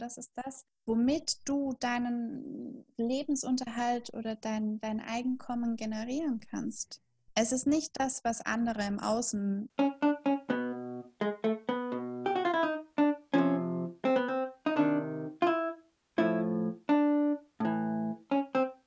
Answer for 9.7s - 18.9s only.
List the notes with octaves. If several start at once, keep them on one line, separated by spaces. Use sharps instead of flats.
C#4
D4
C#4
B2 B3
G#3
A3
B3
B2
G4
F#4
F4
E4
D#4
D4
C3 F3 C#4
C4
B3
C4
D#4
C3 D#3 D4
F4
E4
A2 F3 E4
D4
A2 E3
C#4
C4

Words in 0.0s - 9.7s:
das ist das, womit du deinen Lebensunterhalt oder dein, dein Einkommen generieren kannst. Es ist nicht das, was andere im Außen